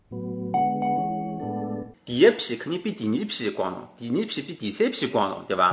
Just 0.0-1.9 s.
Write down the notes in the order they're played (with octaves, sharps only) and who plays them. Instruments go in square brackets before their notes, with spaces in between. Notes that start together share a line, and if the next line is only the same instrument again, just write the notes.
[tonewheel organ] A2 F#3 B3
[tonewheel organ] D3 G#3 B3 [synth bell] F#5
[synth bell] F#5
[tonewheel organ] E3 G#3 C#4
A2 G#3 B3 D4 A4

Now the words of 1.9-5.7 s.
第一批肯定比第二批光荣，第二批比第三批光荣，对伐？